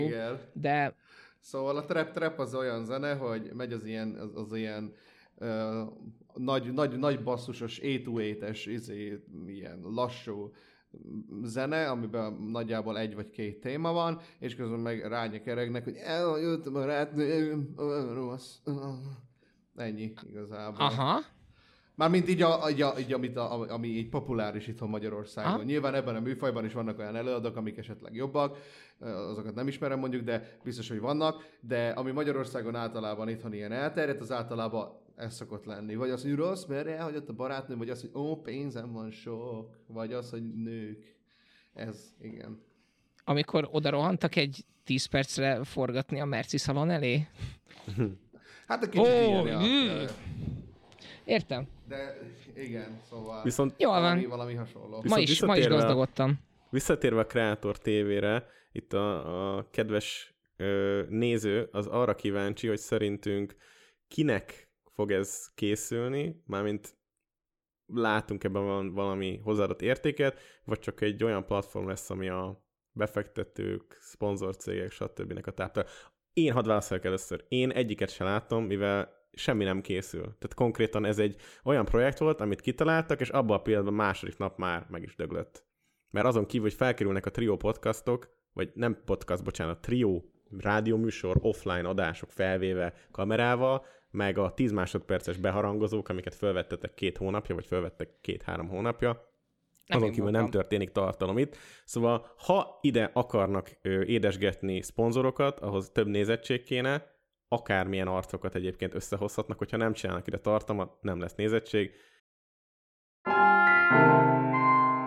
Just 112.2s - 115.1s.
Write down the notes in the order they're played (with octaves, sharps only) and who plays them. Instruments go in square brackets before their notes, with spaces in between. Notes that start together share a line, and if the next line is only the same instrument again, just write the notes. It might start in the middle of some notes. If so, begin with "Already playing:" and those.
[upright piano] G3 G#5 [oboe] F4
[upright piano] B6
C3 D#3 A3
[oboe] C6